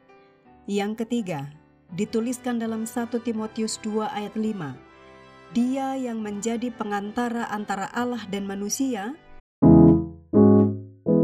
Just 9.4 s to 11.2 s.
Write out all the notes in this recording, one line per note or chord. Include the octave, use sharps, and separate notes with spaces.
E2 C#3 E3 G#3
G#2 G#3 C#4 F#4
E3 G#3 B3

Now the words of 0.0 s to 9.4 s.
Yang ketiga, dituliskan dalam 1 Timotius 2 ayat 5. Dia yang menjadi pengantara antara Allah dan manusia,